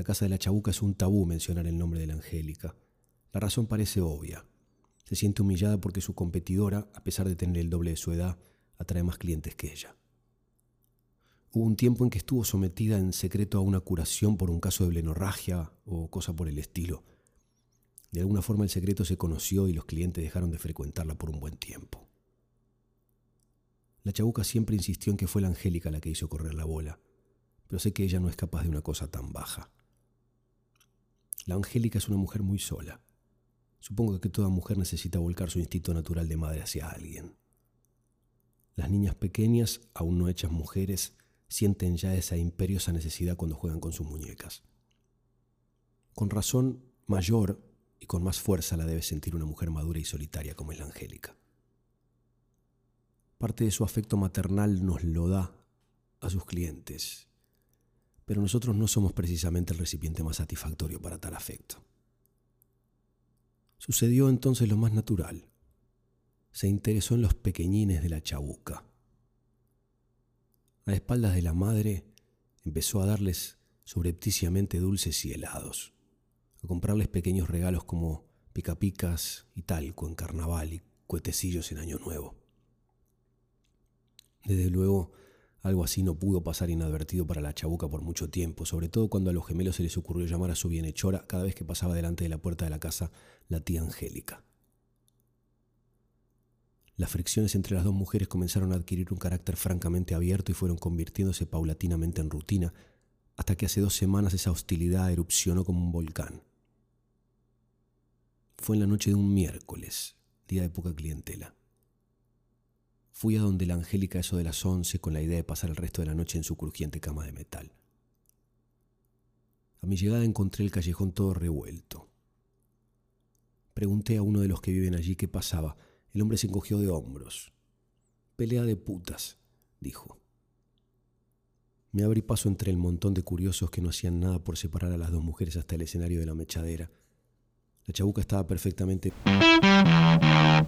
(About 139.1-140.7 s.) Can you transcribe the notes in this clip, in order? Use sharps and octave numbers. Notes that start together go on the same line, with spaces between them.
G2
E4
G3
E2
D#2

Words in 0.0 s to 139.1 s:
la casa de la chabuca es un tabú mencionar el nombre de la Angélica. La razón parece obvia. Se siente humillada porque su competidora, a pesar de tener el doble de su edad, atrae más clientes que ella. Hubo un tiempo en que estuvo sometida en secreto a una curación por un caso de blenorragia o cosa por el estilo. De alguna forma el secreto se conoció y los clientes dejaron de frecuentarla por un buen tiempo. La chabuca siempre insistió en que fue la Angélica la que hizo correr la bola, pero sé que ella no es capaz de una cosa tan baja. La Angélica es una mujer muy sola. Supongo que toda mujer necesita volcar su instinto natural de madre hacia alguien. Las niñas pequeñas, aún no hechas mujeres, sienten ya esa imperiosa necesidad cuando juegan con sus muñecas. Con razón mayor y con más fuerza la debe sentir una mujer madura y solitaria como es la Angélica. Parte de su afecto maternal nos lo da a sus clientes, pero nosotros no somos precisamente el recipiente más satisfactorio para tal afecto. Sucedió entonces lo más natural. Se interesó en los pequeñines de la chabuca. A espaldas de la madre, empezó a darles subrepticiamente dulces y helados, a comprarles pequeños regalos como picapicas y talco en carnaval y cuetecillos en Año Nuevo. Desde luego, algo así no pudo pasar inadvertido para la chabuca por mucho tiempo, sobre todo cuando a los gemelos se les ocurrió llamar a su bienhechora cada vez que pasaba delante de la puerta de la casa la tía Angélica. Las fricciones entre las dos mujeres comenzaron a adquirir un carácter francamente abierto y fueron convirtiéndose paulatinamente en rutina, hasta que hace dos semanas esa hostilidad erupcionó como un volcán. Fue en la noche de un miércoles, día de poca clientela. Fui a donde la Angélica eso de las once con la idea de pasar el resto de la noche en su crujiente cama de metal. A mi llegada encontré el callejón todo revuelto. Pregunté a uno de los que viven allí qué pasaba. El hombre se encogió de hombros. Pelea de putas, dijo. Me abrí paso entre el montón de curiosos que no hacían nada por separar a las dos mujeres hasta el escenario de la mechadera. La chabuca estaba perfectamente